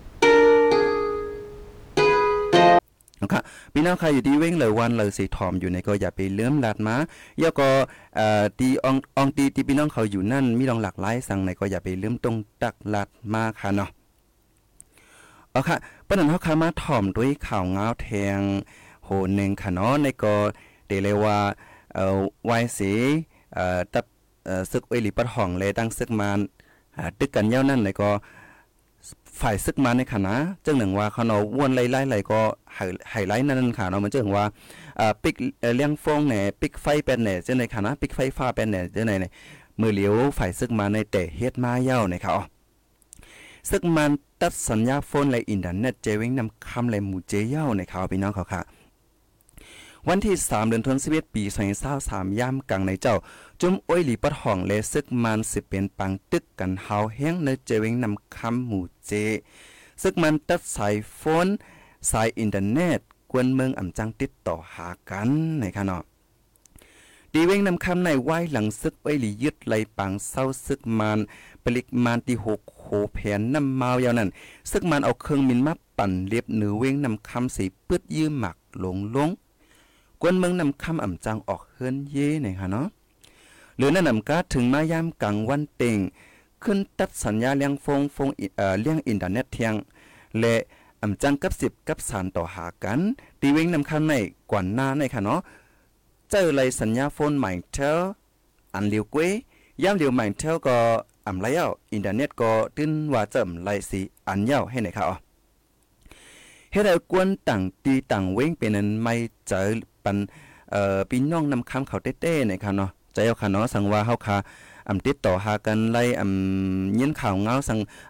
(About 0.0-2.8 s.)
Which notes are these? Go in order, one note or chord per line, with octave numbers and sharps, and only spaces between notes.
D4 A#4 A#5
G#4
G#4 B4
F3 A3 C5 D#5